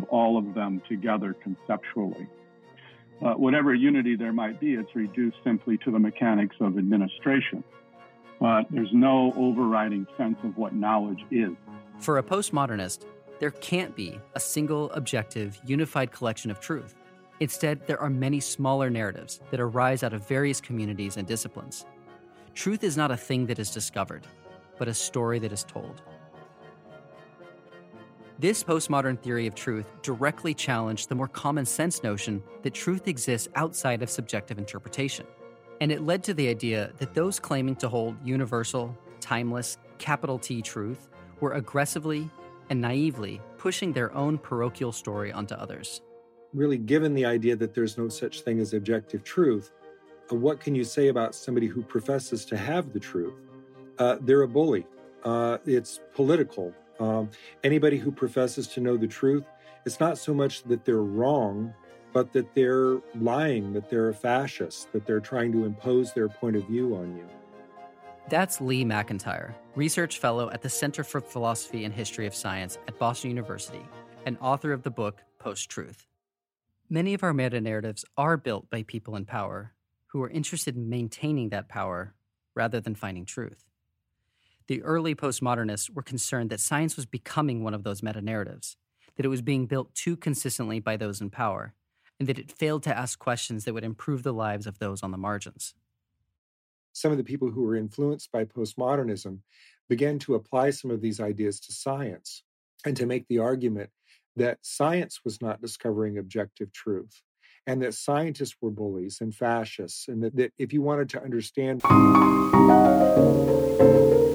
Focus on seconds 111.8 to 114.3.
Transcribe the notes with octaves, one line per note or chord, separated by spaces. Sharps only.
C#6
C2 C3 D#3 C6 D#6
C#6
C6 D#6
C2 C3 D#3 A#5 C#6
D#5 F#5
C#5 F5
C5 D#5
D#2 C#3 A#4 C#5
A4 C5
D#2 C#3 A4 C5
A4
A#4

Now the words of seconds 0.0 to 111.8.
all of them together conceptually. Uh, whatever unity there might be, it's reduced simply to the mechanics of administration. But there's no overriding sense of what knowledge is. For a postmodernist, there can't be a single, objective, unified collection of truth. Instead, there are many smaller narratives that arise out of various communities and disciplines. Truth is not a thing that is discovered, but a story that is told. This postmodern theory of truth directly challenged the more common sense notion that truth exists outside of subjective interpretation. And it led to the idea that those claiming to hold universal, timeless, capital T truth were aggressively and naively pushing their own parochial story onto others. Really, given the idea that there's no such thing as objective truth, uh, what can you say about somebody who professes to have the truth? Uh, they're a bully. Uh, it's political. Um, anybody who professes to know the truth, it's not so much that they're wrong, but that they're lying, that they're a fascist, that they're trying to impose their point of view on you. That's Lee McIntyre, research fellow at the Center for Philosophy and History of Science at Boston University, and author of the book Post Truth. Many of our meta narratives are built by people in power who are interested in maintaining that power rather than finding truth. The early postmodernists were concerned that science was becoming one of those meta narratives, that it was being built too consistently by those in power, and that it failed to ask questions that would improve the lives of those on the margins. Some of the people who were influenced by postmodernism began to apply some of these ideas to science and to make the argument that science was not discovering objective truth and that scientists were bullies and fascists, and that, that if you wanted to understand